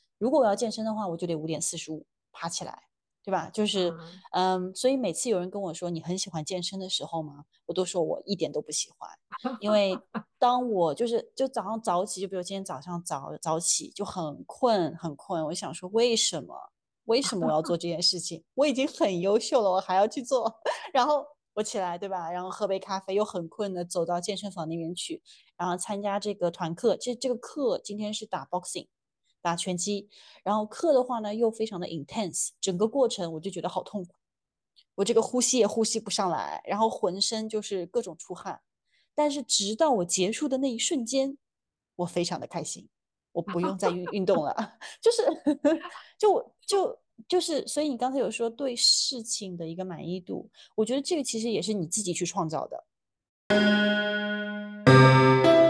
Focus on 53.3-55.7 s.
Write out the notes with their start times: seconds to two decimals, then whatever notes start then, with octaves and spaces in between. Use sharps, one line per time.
53.50 G#3
54.87 C3
55.44 E4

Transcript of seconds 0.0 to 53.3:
如果我要健身的话，我就得五点四十五爬起来。对吧？就是，嗯，所以每次有人跟我说你很喜欢健身的时候嘛，我都说我一点都不喜欢，因为当我就是就早上早起，就比如今天早上早早起就很困很困，我想说为什么为什么我要做这件事情？我已经很优秀了，我还要去做。然后我起来，对吧？然后喝杯咖啡，又很困的走到健身房那边去，然后参加这个团课。这这个课今天是打 boxing。打拳击，然后课的话呢又非常的 intense，整个过程我就觉得好痛苦，我这个呼吸也呼吸不上来，然后浑身就是各种出汗。但是直到我结束的那一瞬间，我非常的开心，我不用再运运动了，就是就就就是，所以你刚才有说对事情的一个满意度，我觉得这个其实也是你自己去创造的。